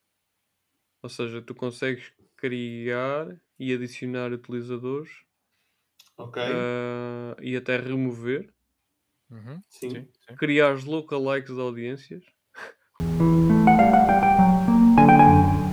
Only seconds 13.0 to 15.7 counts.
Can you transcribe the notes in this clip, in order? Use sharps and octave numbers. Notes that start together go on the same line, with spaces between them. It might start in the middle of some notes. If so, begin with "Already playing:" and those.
Already playing: E2
E3
A3
F#5
G3 F5
F#5
G3 G5
G5
F#3
A#3
D3 G#5
G5
G#5
F#2